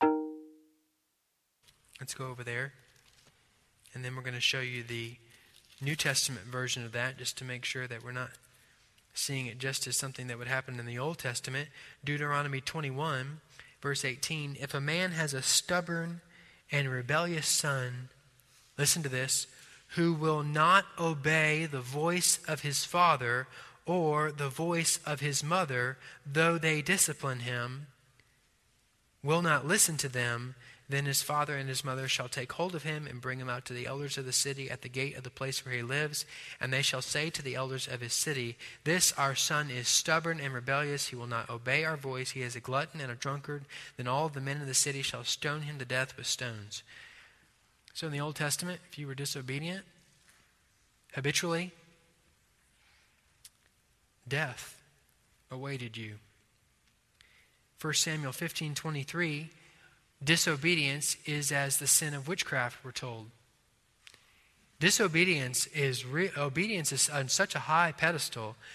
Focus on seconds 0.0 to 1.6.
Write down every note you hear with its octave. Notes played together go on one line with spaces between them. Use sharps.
D#4 A#4 G5 A#5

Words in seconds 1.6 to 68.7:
Let's go over there. And then we're going to show you the New Testament version of that just to make sure that we're not seeing it just as something that would happen in the Old Testament. Deuteronomy 21, verse 18 If a man has a stubborn and rebellious son, listen to this, who will not obey the voice of his father or the voice of his mother, though they discipline him, will not listen to them, then his father and his mother shall take hold of him and bring him out to the elders of the city at the gate of the place where he lives. And they shall say to the elders of his city, This our son is stubborn and rebellious. He will not obey our voice. He is a glutton and a drunkard. Then all the men of the city shall stone him to death with stones. So in the Old Testament, if you were disobedient habitually, death awaited you. 1 Samuel 15 23 Disobedience is as the sin of witchcraft, we're told. Disobedience is re- obedience is on such a high pedestal